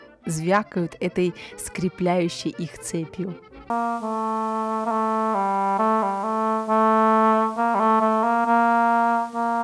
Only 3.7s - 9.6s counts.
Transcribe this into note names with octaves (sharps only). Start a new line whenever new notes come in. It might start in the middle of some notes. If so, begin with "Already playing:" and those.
Already playing: A#3
A3
A#3
A3
G3
A3
G3
A3
A3
A#3
G3
A3
A3
A#3
A#3
A#3